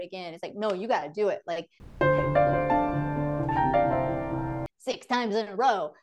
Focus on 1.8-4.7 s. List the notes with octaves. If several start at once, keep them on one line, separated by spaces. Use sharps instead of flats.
D2 C5
C5
D2
D5 F5
D2
C5
D3 F5 A5
D2
D3
C2
A5
G5 A#5
C3
D5 F5
C2
C5 E5
C2
C2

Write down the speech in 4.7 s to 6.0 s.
six times in a row.